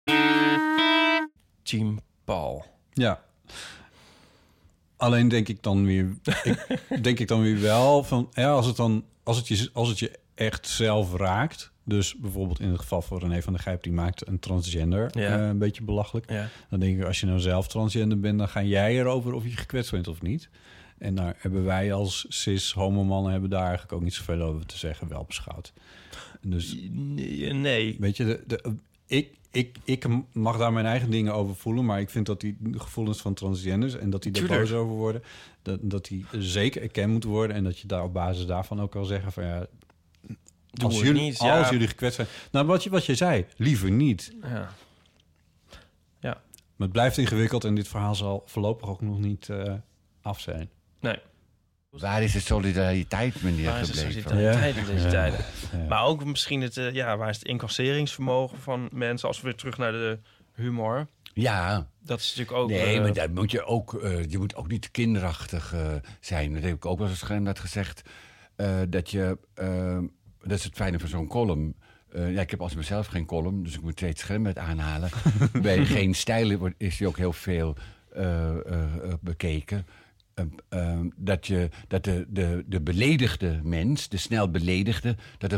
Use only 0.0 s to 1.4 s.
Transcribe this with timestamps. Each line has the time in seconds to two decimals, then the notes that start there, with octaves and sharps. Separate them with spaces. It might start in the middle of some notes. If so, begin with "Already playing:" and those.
0.08 D3 D#4
0.78 E4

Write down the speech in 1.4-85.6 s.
team Paul. Ja. Alleen denk ik dan weer, ik, denk ik dan weer wel van, ja, als het dan, als het je, als het je echt zelf raakt, dus bijvoorbeeld in het geval van René van der Gijp, die maakt een transgender Ja. eh, een beetje belachelijk. Ja. Dan denk ik, als je nou zelf transgender bent, dan ga jij erover of je gekwetst bent of niet. En daar hebben wij als cis homomannen hebben daar eigenlijk ook niet zoveel over te zeggen, wel beschouwd. Dus Nee. Weet je, de, de, ik, ik, ik mag daar mijn eigen dingen over voelen, maar ik vind dat die gevoelens van transgenders en dat die er Tuurlijk. boos over worden, dat, dat die zeker erkend moeten worden en dat je daar op basis daarvan ook al zeggen van ja, Doe als jullie, niet, ja. als jullie gekwetst zijn. Nou, wat je, wat je zei, liever niet. Ja. Ja. Maar het blijft ingewikkeld en dit verhaal zal voorlopig ook nog niet eh, af zijn. Nee. Waar is de solidariteit, meneer, Waar is de gebleven? solidariteit in deze Ja. tijden? Ja. Maar ook misschien het, eh, ja, waar is het incasseringsvermogen van mensen... als we weer terug naar de humor... Ja. Dat is natuurlijk ook... Nee, eh, maar dat moet je ook... eh, je moet ook niet kinderachtig eh, zijn. Dat heb ik ook wel eens net gezegd. eh, dat je... dat is het fijne van zo'n column. Eh, ja, ik heb als mezelf geen column, dus ik moet steeds schermmet aanhalen. Bij Geen Stijl wordt- is die ook heel veel eh, eh, eh, bekeken. Eh, eh, dat, je, dat de, de, de beledigde mens, de snel beledigde, dat, een